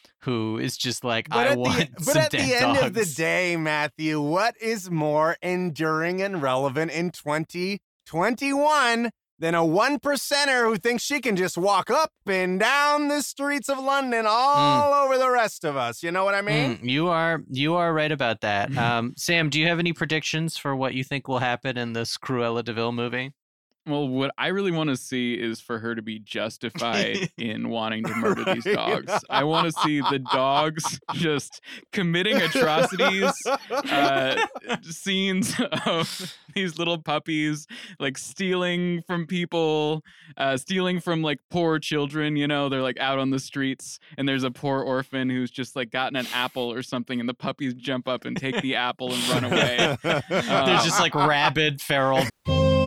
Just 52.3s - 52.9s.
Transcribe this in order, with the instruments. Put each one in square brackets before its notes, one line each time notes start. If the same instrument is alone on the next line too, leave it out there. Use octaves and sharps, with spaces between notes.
[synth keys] F2 C3 D#3 G#3 C4 [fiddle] C5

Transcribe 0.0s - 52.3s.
who is just like But I want the, but at the end of the day, Matthew, what is more enduring and relevant in 2021 than a one percenter who thinks she can just walk up and down the streets of London all over the rest of us? You know what I mean? Mm, you are you are right about that. Um, Sam, do you have any predictions for what you think will happen in this Cruella de Vil movie? Well, what I really want to see is for her to be justified in wanting to murder these dogs. I want to see the dogs just committing atrocities, uh, scenes of these little puppies like stealing from people, uh, stealing from like poor children. You know, they're like out on the streets, and there's a poor orphan who's just like gotten an apple or something, and the puppies jump up and take the apple and run away. There's just like rabid feral dogs.